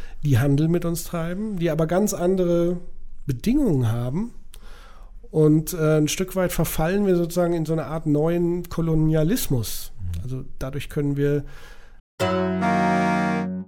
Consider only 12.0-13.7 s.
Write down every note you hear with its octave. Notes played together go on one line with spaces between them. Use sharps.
F#2 F#3 E4
D#3 A#3